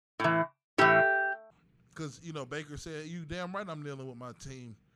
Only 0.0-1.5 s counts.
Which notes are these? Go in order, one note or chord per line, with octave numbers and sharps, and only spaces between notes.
A2 E3
A2 E3 G4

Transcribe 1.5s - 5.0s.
because you know Baker said, "You damn right, I'm dealing with my team